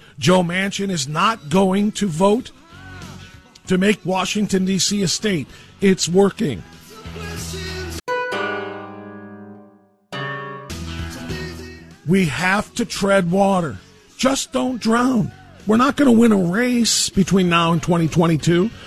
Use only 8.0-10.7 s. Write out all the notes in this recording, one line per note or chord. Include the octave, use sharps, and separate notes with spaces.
B4
G#2 G3 G#3 G4
C#3 G3